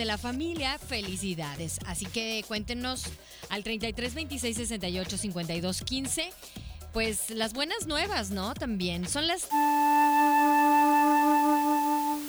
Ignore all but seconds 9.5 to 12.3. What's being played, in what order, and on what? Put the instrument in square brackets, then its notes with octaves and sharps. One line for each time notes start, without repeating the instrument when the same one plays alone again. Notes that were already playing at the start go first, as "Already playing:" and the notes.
[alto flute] D4 [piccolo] A5